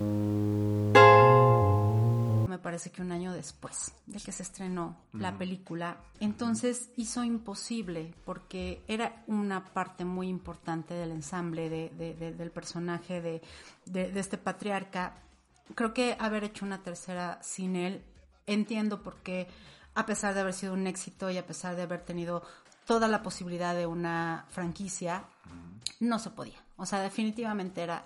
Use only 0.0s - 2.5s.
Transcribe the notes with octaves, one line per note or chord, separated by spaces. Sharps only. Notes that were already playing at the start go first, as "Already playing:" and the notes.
Already playing: G#2
A2 G#4 C5 F5 A5
B2
A#2
G2
G#2
A2
A#2
A2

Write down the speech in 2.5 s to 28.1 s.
me parece que un año después de que se estrenó la película. Entonces hizo imposible, porque era una parte muy importante del ensamble de, de- de- del personaje de, de- de este patriarca. Creo que haber hecho una tercera sin él, entiendo por qué, a pesar de haber sido un éxito y a pesar de haber tenido toda la posibilidad de una franquicia, no se podía. O sea, definitivamente era,